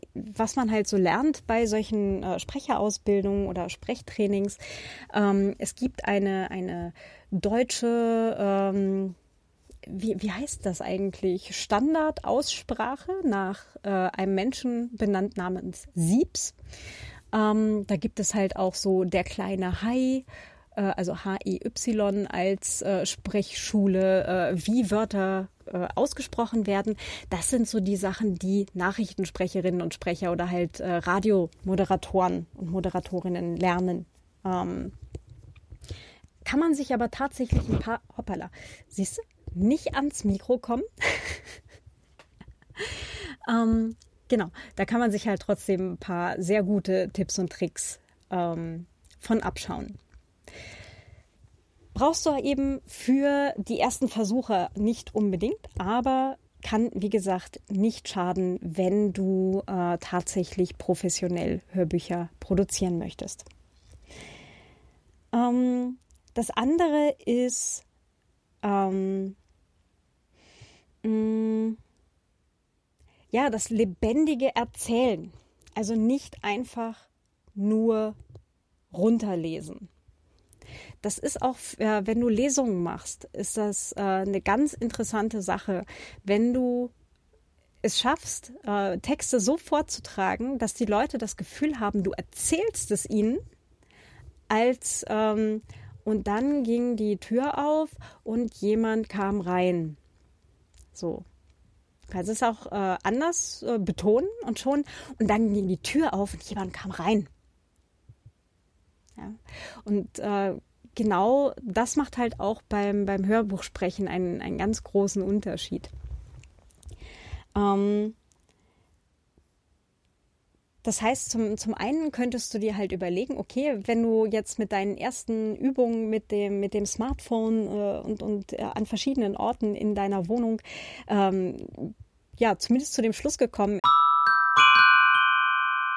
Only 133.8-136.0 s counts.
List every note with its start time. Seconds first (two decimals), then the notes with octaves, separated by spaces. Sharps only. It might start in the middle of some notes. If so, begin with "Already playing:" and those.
133.84 B5 D6 E6
134.27 G6
134.56 C6 D6 F#6 D7 D#7 F#7
134.75 F#6 G6
135.15 G7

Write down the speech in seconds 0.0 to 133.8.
was man halt so lernt bei solchen äh, Sprecherausbildungen oder Sprechtrainings. Ähm, es gibt eine, eine deutsche, ähm, wie, wie heißt das eigentlich? Standardaussprache nach äh, einem Menschen benannt namens Siebs. Ähm, da gibt es halt auch so der kleine Hai, äh, also H-E-Y als äh, Sprechschule, äh, wie Wörter äh, ausgesprochen werden. Das sind so die Sachen, die Nachrichtensprecherinnen und Sprecher oder halt äh, Radiomoderatoren und Moderatorinnen lernen. Ähm, kann man sich aber tatsächlich ein paar, hoppala, siehst du, nicht ans Mikro kommen. ähm, genau, da kann man sich halt trotzdem ein paar sehr gute Tipps und Tricks ähm, von abschauen. Brauchst du eben für die ersten Versuche nicht unbedingt, aber kann, wie gesagt, nicht schaden, wenn du äh, tatsächlich professionell Hörbücher produzieren möchtest. Ähm, das andere ist ähm, Mm, ja, das lebendige Erzählen. Also nicht einfach nur runterlesen. Das ist auch, wenn du Lesungen machst, ist das äh, eine ganz interessante Sache. Wenn du es schaffst, äh, Texte so vorzutragen, dass die Leute das Gefühl haben, du erzählst es ihnen, als ähm, und dann ging die Tür auf und jemand kam rein. So. Kannst es auch äh, anders äh, betonen und schon. Und dann ging die Tür auf und jemand kam rein. Ja. Und äh, genau das macht halt auch beim, beim Hörbuchsprechen einen, einen ganz großen Unterschied. Ähm, das heißt, zum, zum einen könntest du dir halt überlegen, okay, wenn du jetzt mit deinen ersten Übungen mit dem, mit dem Smartphone äh, und, und äh, an verschiedenen Orten in deiner Wohnung ähm, ja zumindest zu dem Schluss gekommen